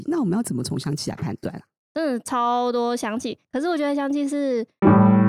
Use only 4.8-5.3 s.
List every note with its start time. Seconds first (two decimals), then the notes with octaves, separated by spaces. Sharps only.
4.82 A2 E3 G3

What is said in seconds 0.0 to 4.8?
那我们要怎么从香气来判断啊？真的超多香气，可是我觉得香气是。